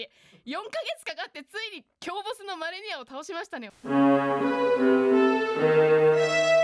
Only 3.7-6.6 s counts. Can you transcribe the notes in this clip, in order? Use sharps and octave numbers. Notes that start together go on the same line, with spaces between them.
C#3
B4
C3
A4
D#3
E5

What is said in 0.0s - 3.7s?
4ヶ月かかってついに強ボスのマレニアを倒しましたね。